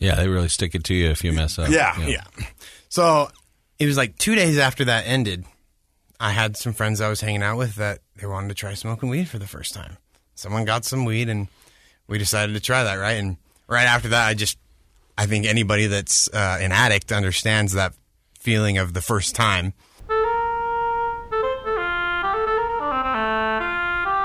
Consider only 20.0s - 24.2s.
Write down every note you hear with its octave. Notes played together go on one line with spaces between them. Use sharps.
A4
A#4
A4
C5
A4
F4
G4
A4
A4
A#4
A#4
D4
C4
C4
A3
F4
G4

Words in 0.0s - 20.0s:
yeah, they really stick it to you if you mess up. Yeah. Yeah. So it was like two days after that ended. I had some friends I was hanging out with that they wanted to try smoking weed for the first time. Someone got some weed and we decided to try that, right? And right after that, I just, I think anybody that's uh, an addict understands that feeling of the first time